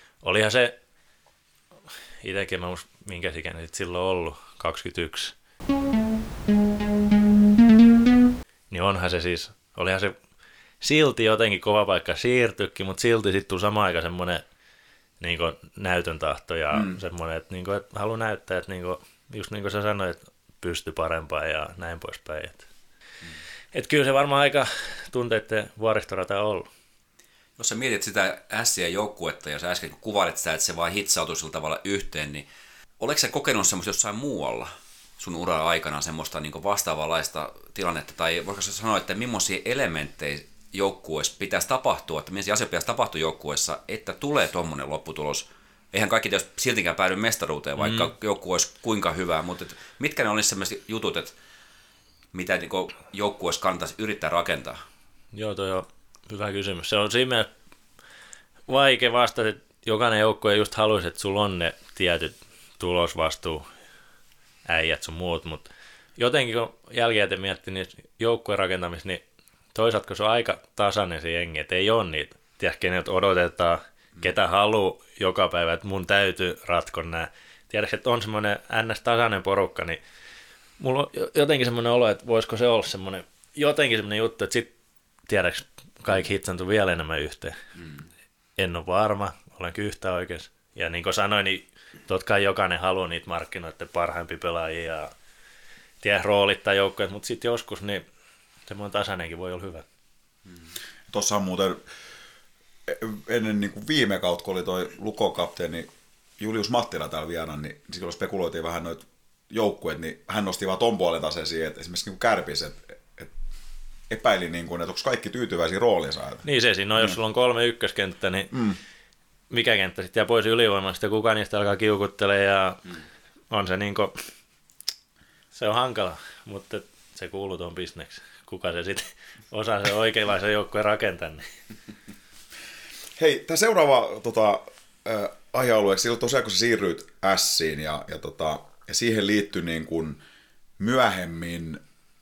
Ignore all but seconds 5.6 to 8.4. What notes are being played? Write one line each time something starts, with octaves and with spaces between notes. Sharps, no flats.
C#4
A3
G#3
G#3
G#3
A#3
A3
A#3
B3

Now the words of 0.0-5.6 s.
Olihan se, itsekin mä muista, minkä ikäinen sit silloin ollut, 21,